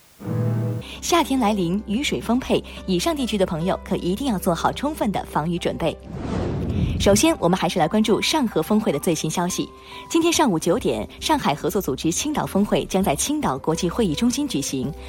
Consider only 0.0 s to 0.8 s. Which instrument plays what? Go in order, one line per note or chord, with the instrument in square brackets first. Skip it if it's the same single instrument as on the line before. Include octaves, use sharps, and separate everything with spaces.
[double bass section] G2 A#2 D#3 E3 G#3 A3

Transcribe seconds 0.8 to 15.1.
夏天来临，雨水丰沛，以上地区的朋友可一定要做好充分的防雨准备。首先，我们还是来关注上合峰会的最新消息。今天上午九点，上海合作组织青岛峰会将在青岛国际会议中心举行。